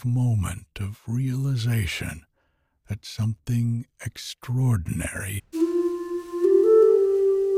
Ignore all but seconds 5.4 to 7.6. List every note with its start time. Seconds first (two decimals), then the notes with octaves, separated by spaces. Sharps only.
5.53 E4
5.61 F4
6.44 G4
6.64 A4
6.82 G4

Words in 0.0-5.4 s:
moment of realization that something extraordinary